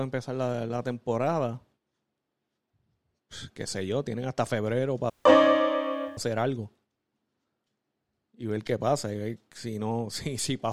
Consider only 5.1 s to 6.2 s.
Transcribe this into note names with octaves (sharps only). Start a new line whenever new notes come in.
C#4 D#4 C5 D5